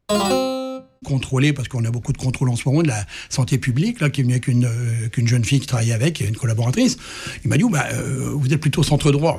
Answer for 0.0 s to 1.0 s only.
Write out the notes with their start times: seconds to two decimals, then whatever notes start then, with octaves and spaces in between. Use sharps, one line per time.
0.10 G#3
0.15 F4
0.20 G3
0.25 F#4
0.30 C4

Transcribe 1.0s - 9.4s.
contrôler parce qu'on a beaucoup de contrôle en ce moment de la santé publique, là, qui est venu avec une, euh, jeune fille qui travaillait avec, une collaboratrice. Il m'a dit, oh, bah, euh, vous êtes plutôt centre droit.